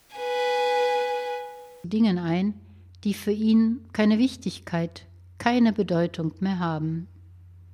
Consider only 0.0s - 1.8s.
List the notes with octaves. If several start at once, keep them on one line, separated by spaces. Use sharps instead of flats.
B4 G#5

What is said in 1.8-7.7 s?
Dingen ein, die für ihn keine Wichtigkeit, keine Bedeutung mehr haben.